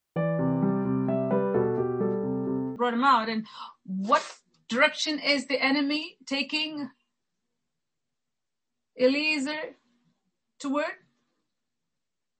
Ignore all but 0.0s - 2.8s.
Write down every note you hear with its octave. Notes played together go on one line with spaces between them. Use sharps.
E3 D5
C3
G3
C3
G3 E5
G3 B4
B2 A4
B2 G4
G3 A4
C3
C3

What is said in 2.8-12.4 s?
brought him out. And what direction is the enemy taking Eliezer toward?